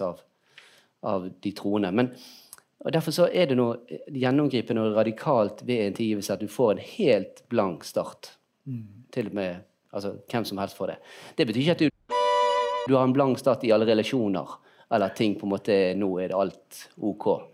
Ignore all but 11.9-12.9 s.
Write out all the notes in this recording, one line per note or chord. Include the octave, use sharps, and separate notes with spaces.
B4 D5 B5